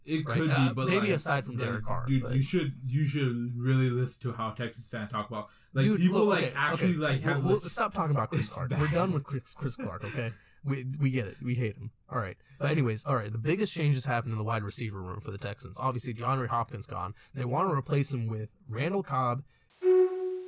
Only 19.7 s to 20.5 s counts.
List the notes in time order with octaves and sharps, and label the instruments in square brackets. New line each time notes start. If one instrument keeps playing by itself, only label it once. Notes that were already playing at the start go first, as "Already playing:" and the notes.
[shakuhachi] F#4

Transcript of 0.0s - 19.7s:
It right? could Uh, be, but maybe like, aside from like, Derek Carr. dude, you should you should really listen to how Texas fans talk about like Dude, people look, like okay, actually okay. like have We'll, we'll stop talking about Chris Clark. We're done with Chris, Chris Clark. Okay, we we get it. We hate him. All right. But anyways, all right. The biggest changes happened in the wide receiver room for the Texans. Obviously, DeAndre Hopkins gone. They want to replace him with Randall Cobb